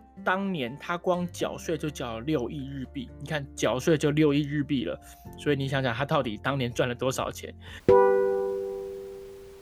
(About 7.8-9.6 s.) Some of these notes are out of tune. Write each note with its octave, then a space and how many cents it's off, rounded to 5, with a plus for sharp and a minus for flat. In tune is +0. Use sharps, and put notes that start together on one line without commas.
G4 +0 B4 -10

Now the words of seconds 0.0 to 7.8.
当年他光缴税就缴了六亿日币，你看缴税就六亿日币了，所以你想想他到底当年赚了多少钱？